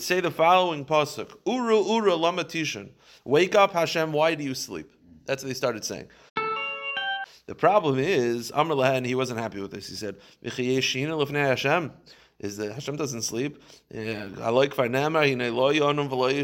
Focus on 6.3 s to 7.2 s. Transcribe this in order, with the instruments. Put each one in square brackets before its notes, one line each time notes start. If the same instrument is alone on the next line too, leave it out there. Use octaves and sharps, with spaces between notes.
[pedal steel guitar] A4
C#5
G5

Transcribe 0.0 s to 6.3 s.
say the following pasuk: Uru Uru Lamatishan. Wake up, Hashem. Why do you sleep? That's what they started saying.